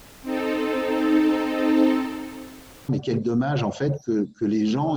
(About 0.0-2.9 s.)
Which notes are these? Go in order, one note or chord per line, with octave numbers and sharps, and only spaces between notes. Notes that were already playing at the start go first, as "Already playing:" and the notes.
C4 D#4 A4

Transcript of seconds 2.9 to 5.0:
mais quel dommage en fait que, les gens